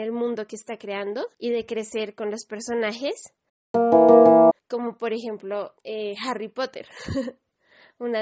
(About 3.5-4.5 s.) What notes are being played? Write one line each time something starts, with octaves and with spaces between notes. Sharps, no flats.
A#3
E3
A#3
E3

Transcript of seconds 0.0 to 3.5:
el mundo que está creando y de crecer con los personajes,